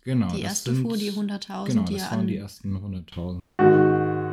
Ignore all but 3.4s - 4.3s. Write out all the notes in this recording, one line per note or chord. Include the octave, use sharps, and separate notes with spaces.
G#2 D#3 G#3 F#4